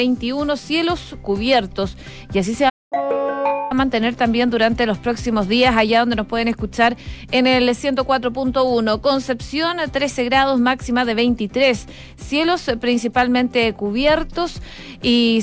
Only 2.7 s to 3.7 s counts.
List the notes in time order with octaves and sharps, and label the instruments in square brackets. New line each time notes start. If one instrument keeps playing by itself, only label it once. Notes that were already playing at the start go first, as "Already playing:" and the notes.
[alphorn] C#4 [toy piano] F5
[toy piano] A#4
C#5
A5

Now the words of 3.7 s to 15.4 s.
a mantener también durante los próximos días, allá donde nos pueden escuchar en el 104.1. Concepción, 13 grados, máxima de 23. Cielos principalmente cubiertos y